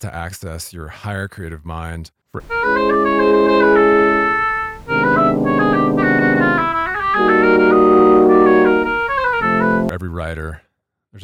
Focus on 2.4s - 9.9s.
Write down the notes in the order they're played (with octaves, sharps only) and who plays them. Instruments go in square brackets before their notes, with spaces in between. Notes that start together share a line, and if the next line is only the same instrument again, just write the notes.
[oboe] A#4
[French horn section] G#3 C#4 E4 G#4 [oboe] B4
[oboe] C5
D5
C#5
C5
C5
C5
B4
A4
[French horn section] C3 D#3 G#3 B3 D4 [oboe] A#4
[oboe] B4
E5
C#5
G#4
G4
G4
F#4
F#4
F#4
F4
E4
E4
F#4
G#4
G4
[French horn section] G3 A#3 D#4 F#4 [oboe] G#4
[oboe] A4
A#4
A#4
D#5
D5
C#5
A#4
A#4
C#5
C5
B4
A#4
[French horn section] C3 F3 A3 [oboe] A4
[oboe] B4